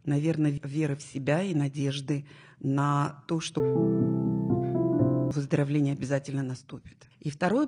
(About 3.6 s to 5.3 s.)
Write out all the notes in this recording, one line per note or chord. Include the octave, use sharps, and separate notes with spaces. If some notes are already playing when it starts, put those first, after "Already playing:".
Already playing: C3 A4
E3 G3
C3
E3 G3
C3 F4
F3 E4
D4
C3 C4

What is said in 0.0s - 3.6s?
Наверное, веры в себя и надежды на то, что